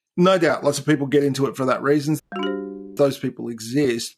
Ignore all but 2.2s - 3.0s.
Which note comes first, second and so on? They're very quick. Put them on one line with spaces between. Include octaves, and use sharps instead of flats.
G3 F#4 D4 G4 C5